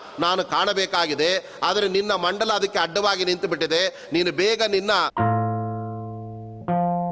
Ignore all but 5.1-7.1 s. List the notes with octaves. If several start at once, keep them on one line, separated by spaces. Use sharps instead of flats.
A2 F4 A#5
F3